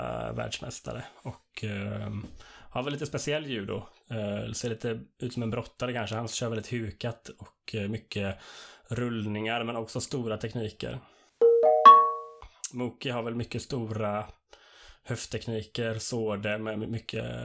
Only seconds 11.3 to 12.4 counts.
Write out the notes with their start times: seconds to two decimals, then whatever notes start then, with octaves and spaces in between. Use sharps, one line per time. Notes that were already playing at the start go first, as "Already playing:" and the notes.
11.41 A#4
11.63 D#5 F#5
11.85 A#4 C#6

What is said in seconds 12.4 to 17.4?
Muki har väl mycket stora höfttekniker, såder med mycket,